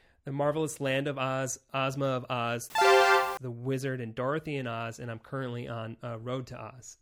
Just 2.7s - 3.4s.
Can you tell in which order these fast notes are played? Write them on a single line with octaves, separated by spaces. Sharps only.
A5 F5 G4 C5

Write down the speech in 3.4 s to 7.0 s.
The Wizard, and Dorothy in Oz, and I'm currently on uh, Road to Oz.